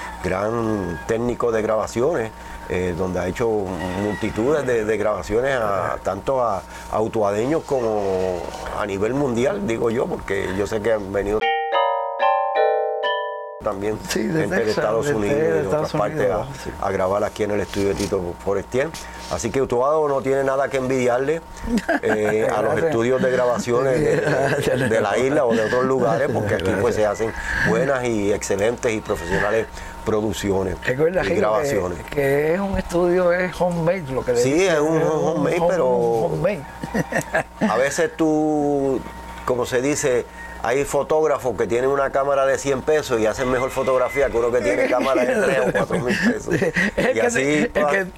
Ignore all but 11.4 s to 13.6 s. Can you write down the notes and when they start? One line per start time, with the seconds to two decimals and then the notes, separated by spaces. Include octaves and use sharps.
11.41 A#4 G5 A#6 C#7 F7 G7
11.72 C#5 D5 F5 A#5 B5 D#6
12.19 C#5 D5 G5 A5 C6
12.55 A4 B4 D5 D#5 G5
13.03 D5 B5 A6 F#7 G7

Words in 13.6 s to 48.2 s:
también Sí, de gente de Estados Unidos y de de otras partes a, Unidos, sí. a grabar aquí en el estudio de Tito Forestier. Así que Utuado no tiene nada que envidiarle eh, a los estudios de grabaciones de- de la isla o de otros lugares, porque aquí pues se hacen buenas y excelentes y profesionales producciones Recuerda, y grabaciones. que, que es un estudio, es homemade lo que le Sí, dicen, es un homemade, pero- homemade. A veces tú, como se dice, hay fotógrafos que tienen una cámara de 100 pesos y hacen mejor fotografía que uno que tiene cámara de 3 o 4 mil pesos. el, Y que, así, el, que,